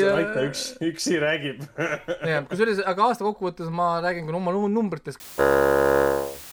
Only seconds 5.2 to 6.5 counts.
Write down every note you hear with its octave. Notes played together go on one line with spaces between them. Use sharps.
C#2